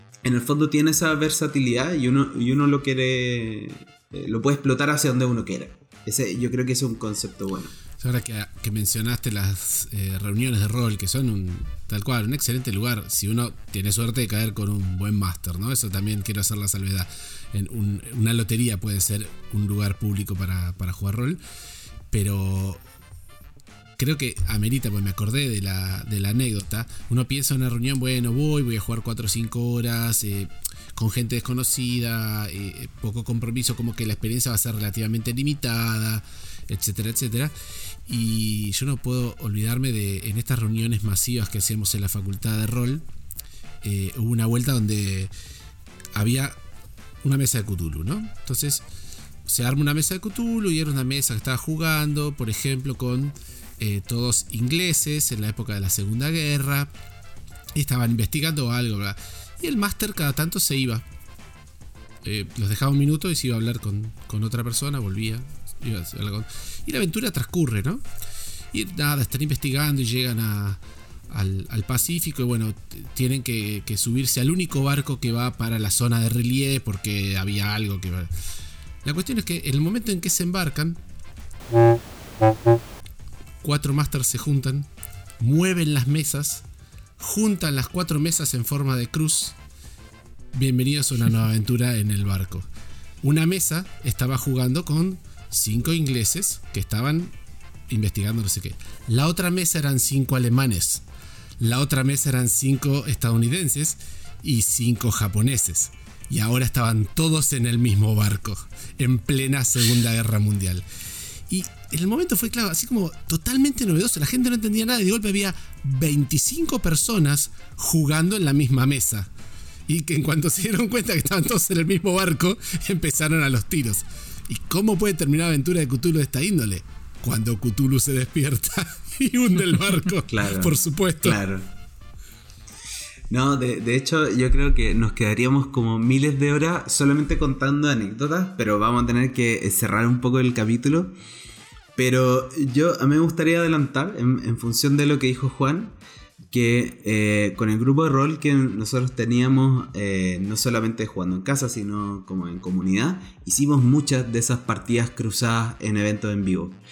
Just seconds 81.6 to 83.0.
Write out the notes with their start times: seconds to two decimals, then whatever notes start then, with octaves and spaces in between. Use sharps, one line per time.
81.71 A#2
82.42 A2
82.66 A#2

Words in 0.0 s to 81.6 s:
en el fondo tiene esa versatilidad y uno, y uno lo quiere, eh, lo puede explotar hacia donde uno quiera yo creo que es un concepto bueno. Ahora que, mencionaste las eh, reuniones de rol, que son un, tal cual, un excelente lugar, si uno tiene suerte de caer con un buen máster, ¿no? Eso también quiero hacer la salvedad. En una lotería puede ser un lugar público para, jugar rol, pero creo que amerita, pues me acordé de la, de la anécdota. Uno piensa en una reunión, bueno, voy, voy a jugar 4 o 5 horas, eh, con gente desconocida, eh, poco compromiso, como que la experiencia va a ser relativamente limitada, etcétera, etcétera. Y yo no puedo olvidarme de en estas reuniones masivas que hacíamos en la facultad de rol, eh, hubo una vuelta donde había una mesa de Cthulhu, ¿no? Entonces se arma una mesa de Cthulhu y era una mesa que estaba jugando, por ejemplo, con eh, todos ingleses en la época de la Segunda Guerra. Y estaban investigando algo, ¿verdad? Y el máster cada tanto se iba. Eh, los dejaba un minuto y se iba a hablar con, otra persona, volvía. y la aventura transcurre, ¿no? Y nada, están investigando y llegan al, Pacífico y bueno, tienen que, subirse al único barco que va para la zona de relieve porque había algo que... La cuestión es que en el momento en que se embarcan,